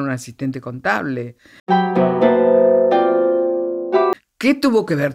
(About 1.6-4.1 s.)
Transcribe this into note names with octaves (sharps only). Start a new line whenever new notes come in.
F#3 G4 G5 B5
F#2 C3 B3 E4
A#3 B3 E4 B4 C5 A5
C4 F4 D5 G5
F#4 G4 E5 B5 D6